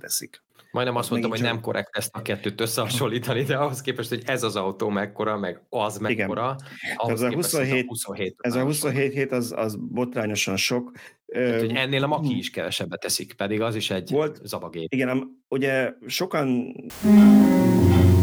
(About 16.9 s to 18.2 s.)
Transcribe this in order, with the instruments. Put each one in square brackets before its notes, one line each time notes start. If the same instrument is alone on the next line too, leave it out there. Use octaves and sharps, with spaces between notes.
[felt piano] G3 [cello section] G#3
[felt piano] C4
[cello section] F#3 [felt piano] D#4
[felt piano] A#2
[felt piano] F#2 [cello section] F3
[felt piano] F#2